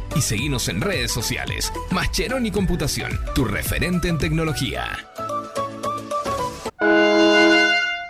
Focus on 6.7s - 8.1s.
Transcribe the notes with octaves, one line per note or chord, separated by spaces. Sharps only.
G#3 E4 F5 F#6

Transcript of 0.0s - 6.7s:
y seguinos en redes sociales. Mascheroni Computación, tu referente en tecnología.